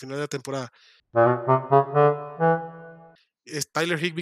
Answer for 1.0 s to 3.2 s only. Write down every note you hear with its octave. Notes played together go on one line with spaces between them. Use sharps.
A#2
B2
C3
C#3
D3
E3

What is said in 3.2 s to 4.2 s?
Es Tyler Higby